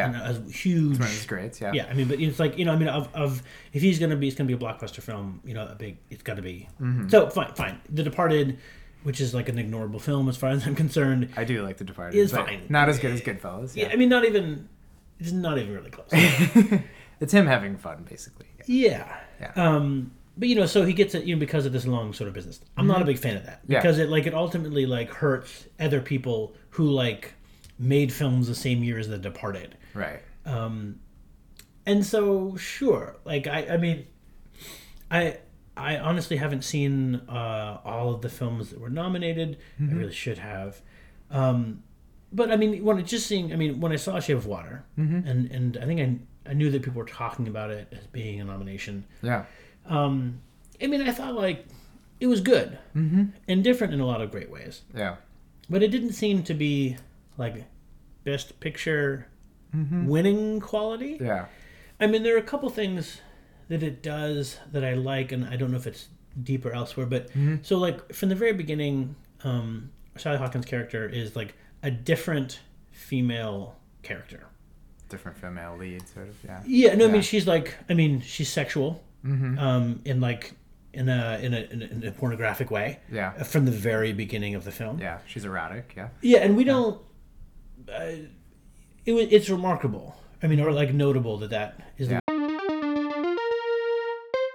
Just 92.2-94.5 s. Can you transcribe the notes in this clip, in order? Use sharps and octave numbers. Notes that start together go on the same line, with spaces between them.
D#4
D4
D#4
G4
D#4
D4
D4
D4
F4
A#4
A#4
C5